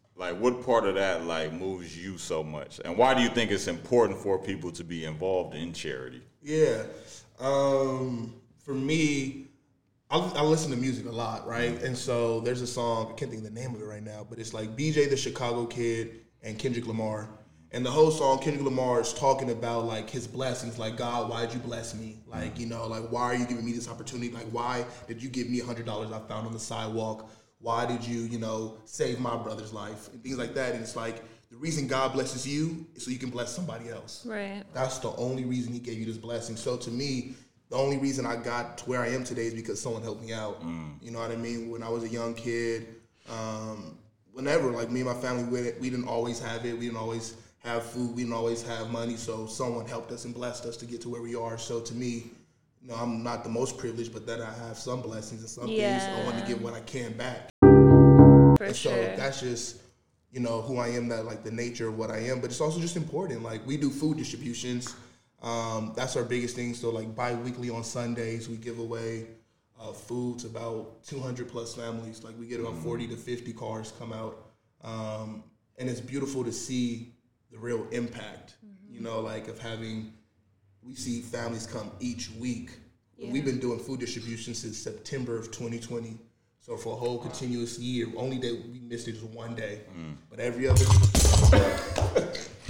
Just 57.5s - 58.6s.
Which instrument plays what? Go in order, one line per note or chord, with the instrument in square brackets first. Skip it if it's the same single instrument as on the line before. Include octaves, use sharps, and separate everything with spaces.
[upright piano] C#2 G4
C#2
C#2